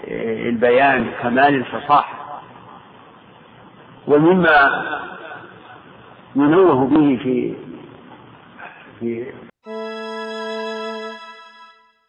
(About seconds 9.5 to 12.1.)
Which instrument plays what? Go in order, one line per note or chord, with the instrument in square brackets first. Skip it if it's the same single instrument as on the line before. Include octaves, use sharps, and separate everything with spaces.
[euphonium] A3 [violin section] B5 E6 G#6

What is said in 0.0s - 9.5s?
البيان كمال الفصاحة ومما ينوه به في في